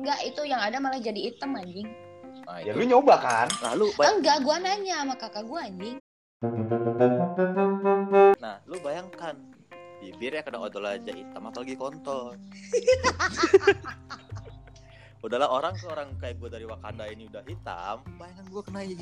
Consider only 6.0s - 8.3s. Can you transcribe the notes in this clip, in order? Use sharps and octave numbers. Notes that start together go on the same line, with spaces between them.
A#2
A2
A#2
A#2
B2
F3
F#3
G3
G3
G3